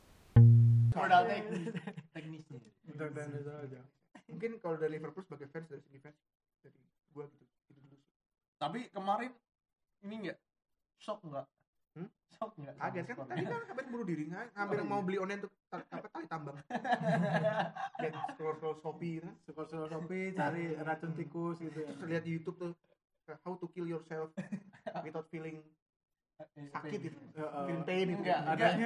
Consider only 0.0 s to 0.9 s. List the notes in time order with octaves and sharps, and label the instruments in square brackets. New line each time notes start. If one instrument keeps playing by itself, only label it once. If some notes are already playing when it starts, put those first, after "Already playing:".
[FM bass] A#2